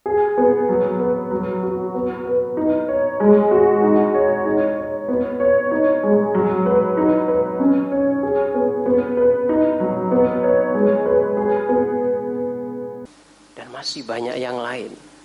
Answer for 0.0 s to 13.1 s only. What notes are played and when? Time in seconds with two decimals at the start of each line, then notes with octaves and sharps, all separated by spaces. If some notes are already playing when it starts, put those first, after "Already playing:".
0.06 G#4
0.37 B3
0.69 F#3
1.00 B4
1.31 F#3
1.63 F#4
1.95 B3
2.26 B4
2.57 D#4
2.88 C#5
3.20 G#3
3.51 F#4
3.83 D#4
4.14 C#5
4.46 D#4
4.77 C#5
5.08 B3
5.40 C#5
5.71 D#4
6.03 G#3
6.35 F#3
6.66 B4
6.97 D#4
7.28 B4
7.60 C#4
7.92 C#5
8.23 G#4
8.54 B3
8.86 B3
9.17 B4
9.49 D#4
9.80 F#3
10.11 B3
10.43 C#5
10.74 G#3
11.06 B4
11.37 G#4
11.69 B3